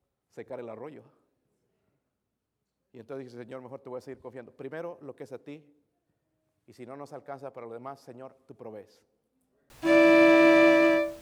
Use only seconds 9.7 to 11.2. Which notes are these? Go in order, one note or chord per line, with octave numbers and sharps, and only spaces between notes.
E4 D5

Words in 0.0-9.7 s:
secar el arroyo. Y entonces dice, Señor, mejor te voy a seguir confiando. Primero lo que es a ti, y si no nos alcanza para lo demás, Señor, tú provees.